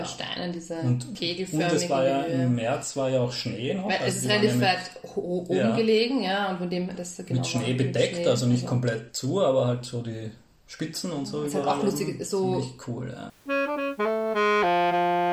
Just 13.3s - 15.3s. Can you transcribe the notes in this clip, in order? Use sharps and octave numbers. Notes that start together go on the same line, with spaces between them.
C#4
D4
C#4
G#3
A3
G#3
F3
F3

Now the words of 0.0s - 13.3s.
Steinen, diese und, kegelförmigen. Und es war ja im März war ja auch Schnee noch. Weil also es ist relativ weit oben ja. gelegen, ja, und von dem das genau mit Schnee bedeckt, Schnee, also nicht komplett zu, aber halt so die Spitzen und so. Das ist halt auch lustig, so cool, ja.